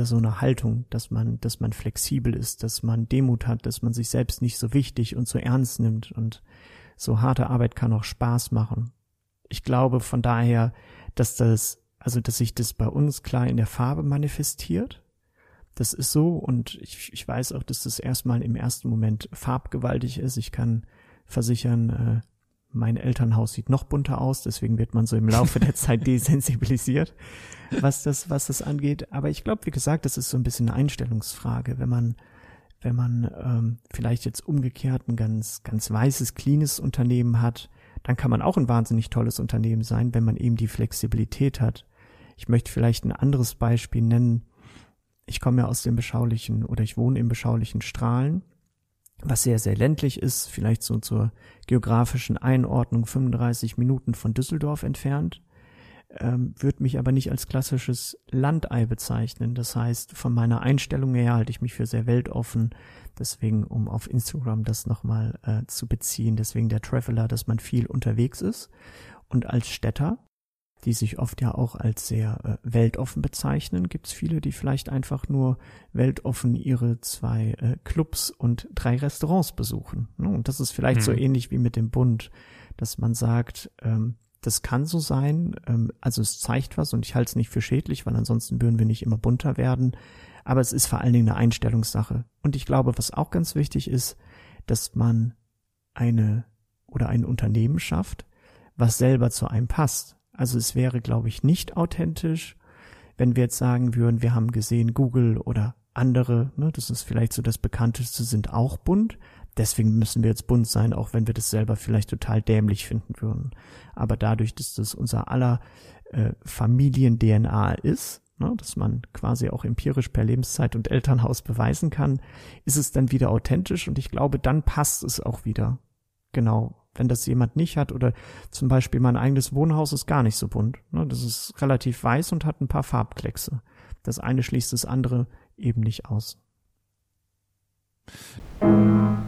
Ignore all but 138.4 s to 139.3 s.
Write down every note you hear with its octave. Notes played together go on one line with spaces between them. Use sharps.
A2 E3 G#3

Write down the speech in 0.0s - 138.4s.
ja so eine Haltung, dass man, dass man flexibel ist, dass man Demut hat, dass man sich selbst nicht so wichtig und so ernst nimmt und so harte Arbeit kann auch Spaß machen. Ich glaube von daher, dass das, also dass sich das bei uns klar in der Farbe manifestiert. Das ist so und ich, ich weiß auch, dass das erstmal im ersten Moment farbgewaltig ist. Ich kann versichern, äh, mein Elternhaus sieht noch bunter aus, deswegen wird man so im Laufe der Zeit desensibilisiert, was das, was das angeht. Aber ich glaube, wie gesagt, das ist so ein bisschen eine Einstellungsfrage. Wenn man, wenn man ähm, vielleicht jetzt umgekehrt ein ganz, ganz weißes, cleanes Unternehmen hat, dann kann man auch ein wahnsinnig tolles Unternehmen sein, wenn man eben die Flexibilität hat. Ich möchte vielleicht ein anderes Beispiel nennen. Ich komme ja aus dem beschaulichen oder ich wohne im beschaulichen Strahlen was sehr, sehr ländlich ist, vielleicht so zur geografischen Einordnung 35 Minuten von Düsseldorf entfernt, ähm, würde mich aber nicht als klassisches Landei bezeichnen. Das heißt, von meiner Einstellung her halte ich mich für sehr weltoffen. Deswegen, um auf Instagram das nochmal äh, zu beziehen, deswegen der Traveler, dass man viel unterwegs ist. Und als Städter die sich oft ja auch als sehr äh, weltoffen bezeichnen, gibt es viele, die vielleicht einfach nur weltoffen ihre zwei äh, Clubs und drei Restaurants besuchen. Ne? Und das ist vielleicht hm. so ähnlich wie mit dem Bund, dass man sagt, ähm, das kann so sein, ähm, also es zeigt was und ich halte es nicht für schädlich, weil ansonsten würden wir nicht immer bunter werden. Aber es ist vor allen Dingen eine Einstellungssache. Und ich glaube, was auch ganz wichtig ist, dass man eine oder ein Unternehmen schafft, was selber zu einem passt. Also es wäre, glaube ich, nicht authentisch, wenn wir jetzt sagen würden, wir haben gesehen, Google oder andere, ne, das ist vielleicht so das bekannteste, sind auch bunt. Deswegen müssen wir jetzt bunt sein, auch wenn wir das selber vielleicht total dämlich finden würden. Aber dadurch, dass das unser aller äh, Familien-DNA ist, ne, dass man quasi auch empirisch per Lebenszeit und Elternhaus beweisen kann, ist es dann wieder authentisch und ich glaube, dann passt es auch wieder. Genau wenn das jemand nicht hat oder zum Beispiel mein eigenes Wohnhaus ist gar nicht so bunt. Ne? Das ist relativ weiß und hat ein paar Farbkleckse. Das eine schließt das andere eben nicht aus.